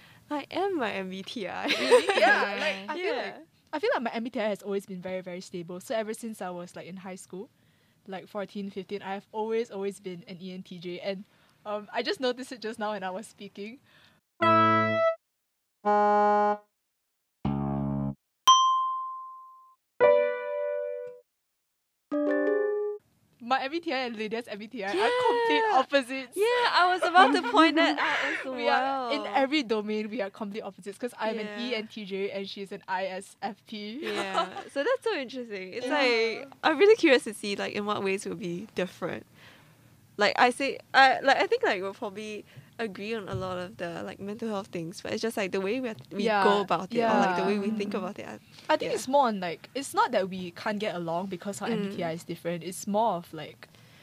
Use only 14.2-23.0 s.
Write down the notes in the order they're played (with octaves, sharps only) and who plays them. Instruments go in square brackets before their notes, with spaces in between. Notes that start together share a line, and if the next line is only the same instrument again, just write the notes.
[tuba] A2 [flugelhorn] E4 [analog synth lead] E5
[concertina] G#3
[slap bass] C#2
[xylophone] C6
[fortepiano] B4 D5
[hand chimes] D4 D5
G4 C5 A6
G#4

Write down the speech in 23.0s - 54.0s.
My MBTI and Lydia's MBTI are complete opposites. yeah, I was about to point that out as well. We are in every domain we are complete opposites because I'm Yeah. an ENTJ and she's an ISFP. yeah, so that's so interesting. It's Yeah. like I'm really curious to see like in what ways we'll be different. Like I say, I like I think like we'll probably agree on a lot of the like mental health things, but it's just like the way we we Yeah, go about it, or like the way we think about it. I- I think Yeah. it's more on like it's not that we can't get along because our Mm. MBTI is different. It's more of like